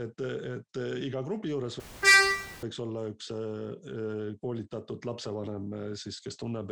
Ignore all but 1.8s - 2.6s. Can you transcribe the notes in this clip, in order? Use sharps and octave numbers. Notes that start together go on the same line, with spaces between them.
G4